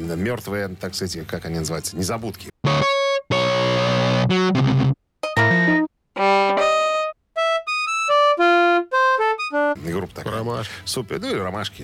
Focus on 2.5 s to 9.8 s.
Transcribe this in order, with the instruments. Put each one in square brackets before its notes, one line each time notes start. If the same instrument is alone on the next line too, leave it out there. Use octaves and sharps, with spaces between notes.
[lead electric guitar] D2 C#5
C#5
B1 C#5
F#3
C#2 C3
[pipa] D#5
[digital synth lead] A2 [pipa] A#3 E4 A#4 [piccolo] A#6
[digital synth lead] F3
[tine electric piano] D#4
[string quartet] G3
D#5
[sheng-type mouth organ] E5
D#6
E6
D5
F4
C5
A4
D#6
D4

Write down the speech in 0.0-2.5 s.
Мертвые, так сказать, как они называются, незабудки.